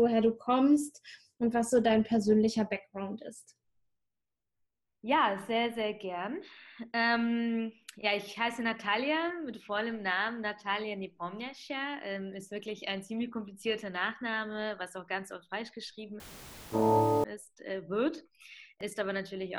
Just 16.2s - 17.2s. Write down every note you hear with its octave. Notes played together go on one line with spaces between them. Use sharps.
A2 D3 D4 D#4